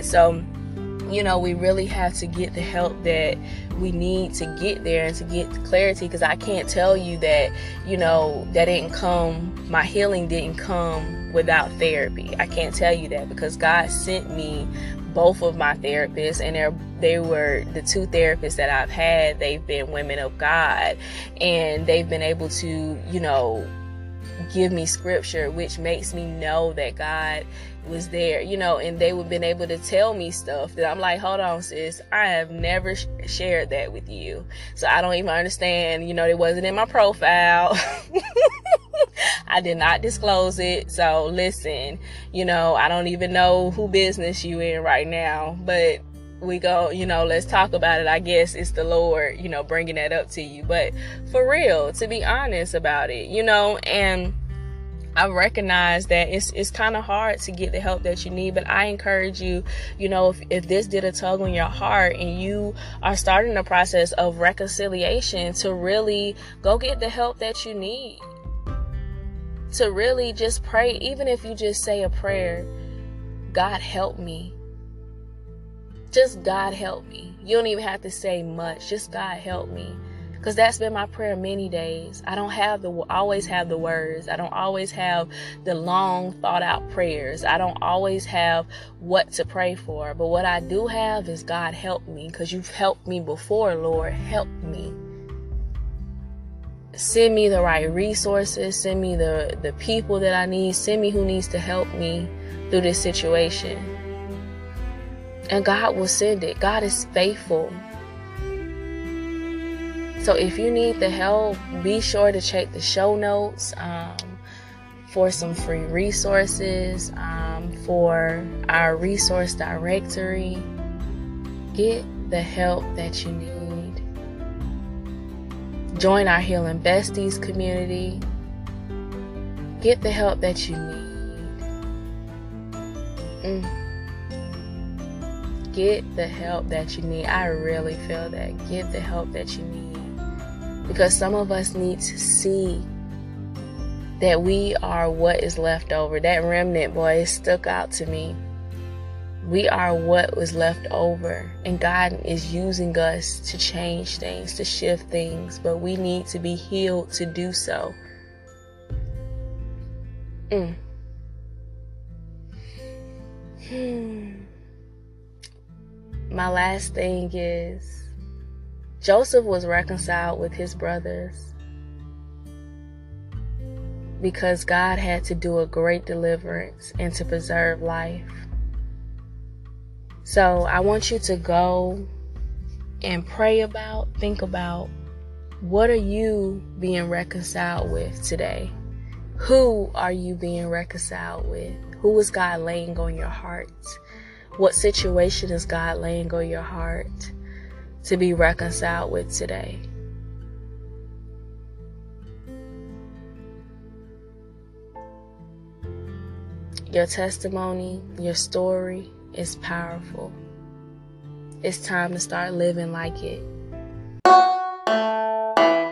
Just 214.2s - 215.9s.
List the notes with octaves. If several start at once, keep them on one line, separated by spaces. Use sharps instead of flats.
F#4
A3
E3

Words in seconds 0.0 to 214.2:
So you know, we really have to get the help that we need to get there and to get clarity because I can't tell you that, you know, that didn't come, my healing didn't come without therapy. I can't tell you that because God sent me both of my therapists and they they were the two therapists that I've had they've been women of God and they've been able to you know give me scripture which makes me know that God was there you know and they would been able to tell me stuff that I'm like hold on sis I have never sh- shared that with you so I don't even understand you know it wasn't in my profile I did not disclose it. So listen, you know, I don't even know who business you in right now, but we go, you know, let's talk about it. I guess it's the Lord, you know, bringing that up to you. But for real, to be honest about it, you know, and I recognize that it's it's kind of hard to get the help that you need, but I encourage you, you know, if, if this did a tug on your heart and you are starting the process of reconciliation to really go get the help that you need to really just pray, even if you just say a prayer, God help me. Just God help me. You don't even have to say much. Just God help me. Because that's been my prayer many days. I don't have the always have the words. I don't always have the long thought out prayers. I don't always have what to pray for. But what I do have is God help me. Because you've helped me before, Lord. Help me send me the right resources, send me the, the people that I need, send me who needs to help me through this situation. And God will send it. God is faithful. So if you need the help, be sure to check the show notes um, for some free resources, um, for our resource directory. Get the help that you need. Join our Healing Besties community. Get the help that you need. Mm. Get the help that you need. I really feel that. Get the help that you need. Because some of us need to see that we are what is left over. That remnant, boy, it stuck out to me. We are what was left over, and God is using us to change things, to shift things, but we need to be healed to do so. Mm. Hmm. My last thing is Joseph was reconciled with his brothers because God had to do a great deliverance and to preserve life. So I want you to go and pray about, think about what are you being reconciled with today? Who are you being reconciled with? Who is God laying on your heart? What situation is God laying on your heart to be reconciled with today? Your testimony, your story, is powerful. It's time to start living like it.